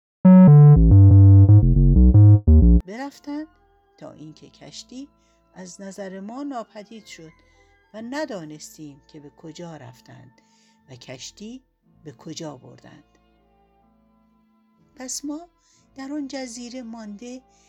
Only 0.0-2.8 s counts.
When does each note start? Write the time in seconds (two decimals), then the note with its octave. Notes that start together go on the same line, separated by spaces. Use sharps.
0.25 F#3
0.47 D3
0.76 A1
0.91 G2
1.11 G2
1.48 G#2
1.62 F1
1.75 F#1
1.95 B1
2.14 G#2
2.47 D#2
2.62 A#1